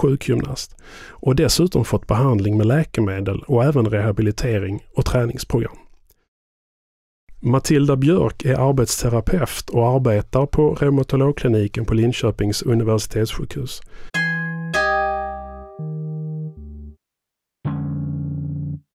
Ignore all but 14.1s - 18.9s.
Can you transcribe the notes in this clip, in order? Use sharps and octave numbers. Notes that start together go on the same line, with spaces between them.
E3 G#5 C6
C2 G4 D#5 G#5
D#3
D2
F2 D3 G#3 C#4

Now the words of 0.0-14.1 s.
sjukgymnast och dessutom fått behandling med läkemedel och även rehabilitering och träningsprogram. Matilda Björk är arbetsterapeut och arbetar på reumatologkliniken på Linköpings universitetssjukhus.